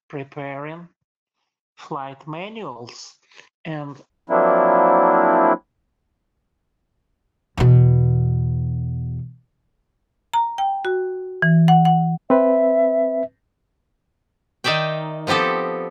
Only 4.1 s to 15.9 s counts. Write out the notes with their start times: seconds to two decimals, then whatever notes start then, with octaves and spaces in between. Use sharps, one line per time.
4.30 F3 F#3 A#3 C4 D4 E4
7.57 E2 B2
10.34 A#5
10.58 G5
10.85 F#4
11.42 E3
11.68 F#5
11.85 F#5
12.30 C4 B4 E5
14.64 D#3 D#4 D5 E5 G5
15.27 F3 B3 C4 G4 A4